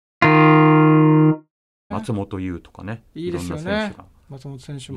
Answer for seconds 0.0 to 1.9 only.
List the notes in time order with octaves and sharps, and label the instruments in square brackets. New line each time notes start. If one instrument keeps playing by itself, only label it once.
[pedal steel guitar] D#3 F4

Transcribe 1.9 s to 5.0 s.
松本優とかねいいですよね。ろんな選手が。松本選手も。